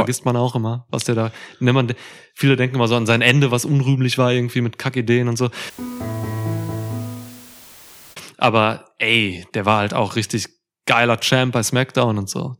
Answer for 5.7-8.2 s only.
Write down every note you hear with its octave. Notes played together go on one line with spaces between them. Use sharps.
B3
A2
A2
E3
A2
B3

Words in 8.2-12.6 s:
Aber ey, der war halt auch richtig geiler Champ bei SmackDown und so.